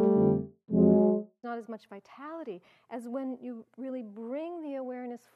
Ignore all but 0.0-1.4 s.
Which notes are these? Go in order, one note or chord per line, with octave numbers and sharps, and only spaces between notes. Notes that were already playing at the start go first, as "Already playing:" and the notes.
Already playing: G3 A3
F2 D3 F3
F2 C3 F3 F#3 G#3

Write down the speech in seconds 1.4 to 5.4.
not as much vitality as when you really bring the awareness